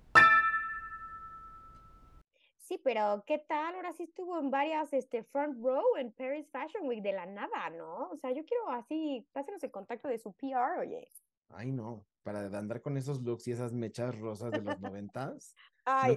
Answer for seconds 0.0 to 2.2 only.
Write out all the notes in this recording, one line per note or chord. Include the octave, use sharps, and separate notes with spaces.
E6 A6 D7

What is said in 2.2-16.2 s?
Sí, pero ¿qué tal? Ahora sí estuvo en varias, este, front row en Paris Fashion Week de la nada, ¿no? O sea, yo quiero así, pásenos el contacto de su PR, oye. Ay, no, para andar con esos looks y esas mechas rosas de los noventas, Ay,